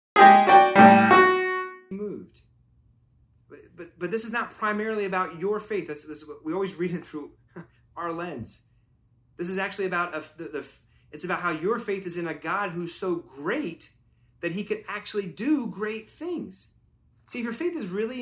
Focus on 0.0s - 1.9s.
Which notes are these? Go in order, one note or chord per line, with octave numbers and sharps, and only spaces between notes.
G#3 G4 G#4
F#4 D5 G5
A2 G3
F#4